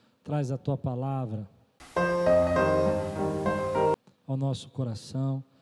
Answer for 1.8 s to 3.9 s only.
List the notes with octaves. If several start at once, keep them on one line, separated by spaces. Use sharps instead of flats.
F3 C5
F2 D#5
D#5
D#3 G3 C5
G2
D#3 G3
G2 C5
D#3 G3 A#4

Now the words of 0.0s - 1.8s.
Traz a tua palavra